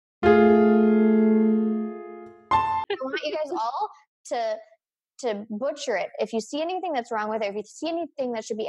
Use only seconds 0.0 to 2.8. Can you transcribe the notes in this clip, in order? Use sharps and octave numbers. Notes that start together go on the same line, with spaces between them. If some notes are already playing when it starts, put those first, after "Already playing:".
A3 F4 G#4
A5 C6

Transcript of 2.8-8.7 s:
I want you guys all to to butcher it. If you see anything that's wrong with it, if you see anything that should be